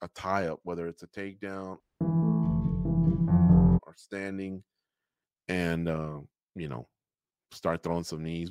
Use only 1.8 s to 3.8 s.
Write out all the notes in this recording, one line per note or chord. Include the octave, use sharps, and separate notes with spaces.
E3
A3
F1
F1
E3
E3
F2
F1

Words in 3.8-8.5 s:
or standing, and uh, you know, start throwing some knees.